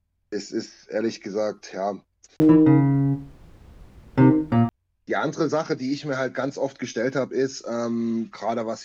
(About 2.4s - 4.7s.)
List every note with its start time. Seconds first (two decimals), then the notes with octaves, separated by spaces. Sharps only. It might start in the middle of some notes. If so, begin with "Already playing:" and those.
Already playing: D#3
2.49 E3
2.66 C#3
4.18 C3 D#3
4.52 A#2